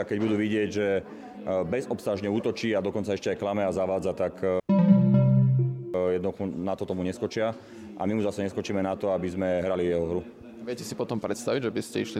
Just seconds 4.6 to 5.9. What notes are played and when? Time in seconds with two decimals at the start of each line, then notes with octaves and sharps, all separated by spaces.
4.69 G3 F4
4.79 F3
4.88 G3
4.91 C3
5.14 C3 G3
5.37 C3
5.59 F4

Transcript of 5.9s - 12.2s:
jednoducho na to tomu neskočia a my mu zase neskočíme na to, aby sme hrali jeho hru. Viete si potom predstaviť, že by ste išli